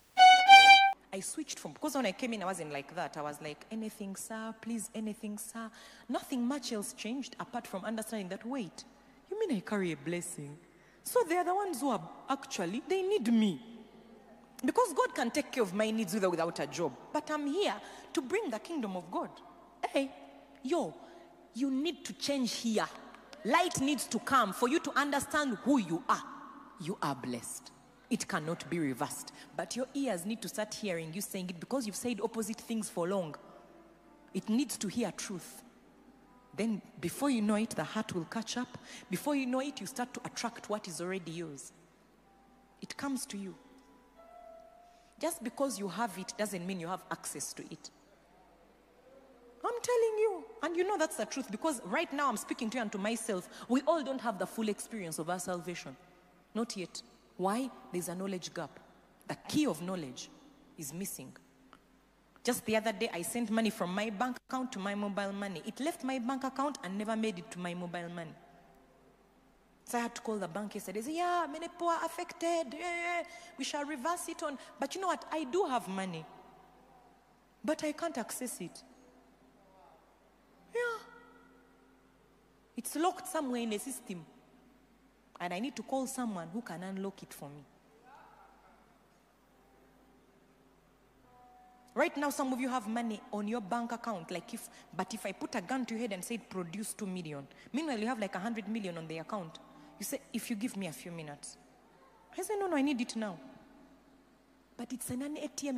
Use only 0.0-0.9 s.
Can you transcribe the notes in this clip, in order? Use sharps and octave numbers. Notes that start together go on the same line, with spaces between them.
F#5
G5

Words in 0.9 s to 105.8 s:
I switched from, because when I came in, I wasn't like that. I was like, anything, sir, please, anything, sir. Nothing much else changed apart from understanding that, wait, you mean I carry a blessing? So they are the ones who are actually, they need me. Because God can take care of my needs with or without a job. But I'm here to bring the kingdom of God. Hey, yo, you need to change here. Light needs to come for you to understand who you are. You are blessed. It cannot be reversed. But your ears need to start hearing you saying it because you've said opposite things for long. It needs to hear truth. Then, before you know it, the heart will catch up. Before you know it, you start to attract what is already yours. It comes to you. Just because you have it doesn't mean you have access to it. I'm telling you. And you know that's the truth because right now I'm speaking to you and to myself. We all don't have the full experience of our salvation. Not yet. Why? There's a knowledge gap. The key of knowledge is missing. Just the other day, I sent money from my bank account to my mobile money. It left my bank account and never made it to my mobile money. So I had to call the bank yesterday. Say, yeah, many poor affected. Yeah, yeah, we shall reverse it on. But you know what? I do have money, but I can't access it. Yeah. It's locked somewhere in the system. And I need to call someone who can unlock it for me. Right now, some of you have money on your bank account. Like if, but if I put a gun to your head and said produce two million, meanwhile you have like a hundred million on the account. You say, if you give me a few minutes. I say, no, no, I need it now. But it's an ATM.